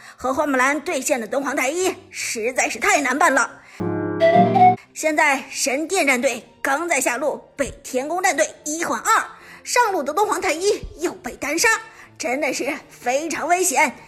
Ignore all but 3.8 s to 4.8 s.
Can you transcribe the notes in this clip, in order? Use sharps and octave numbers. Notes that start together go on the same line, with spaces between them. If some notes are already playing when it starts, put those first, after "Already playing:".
Already playing: G#2 F3 G#3
E5
A#2 F#3 A#3 D#4 G4 F5
G5
F#5